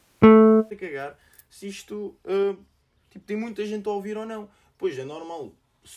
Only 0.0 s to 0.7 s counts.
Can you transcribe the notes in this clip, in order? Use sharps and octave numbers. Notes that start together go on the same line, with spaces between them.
A3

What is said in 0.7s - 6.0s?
a cagar se isto uh, tipo, tem muita gente a ouvir ou não. Pois é normal, se